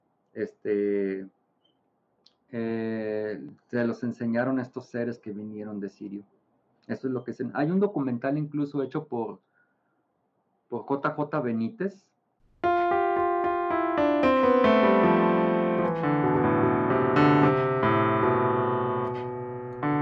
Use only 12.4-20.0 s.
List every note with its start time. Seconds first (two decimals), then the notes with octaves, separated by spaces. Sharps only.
12.64 F4
12.91 G4
13.17 F4
13.44 F4
13.70 E4
13.98 D4
14.23 C4
14.43 B3
14.64 A3
14.83 G3
15.03 F3
15.78 F3
15.84 E3
16.03 D3
16.23 B2
16.35 B2
16.44 A2
16.63 B2
16.90 C3
17.16 D3
17.43 C3
17.83 A2
18.23 B2
19.83 D3